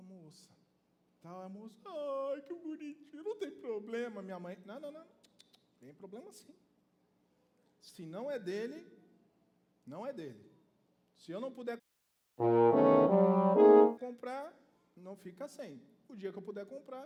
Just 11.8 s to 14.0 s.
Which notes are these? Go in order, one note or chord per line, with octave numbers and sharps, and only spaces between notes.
A#2
E2 C3 D#3 A3 B3 C#4
F#3 G3
A3 A#3 C4 D#4 G#4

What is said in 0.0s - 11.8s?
moça. Tal, a moça, ai, que bonitinho, não tem problema. Minha mãe, não, não, não, tem problema sim. Se não é dele, não é dele. Se eu não puder